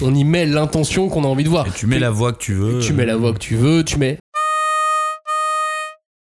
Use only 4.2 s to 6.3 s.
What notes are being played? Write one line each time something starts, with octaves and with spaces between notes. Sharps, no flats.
D#5
D#5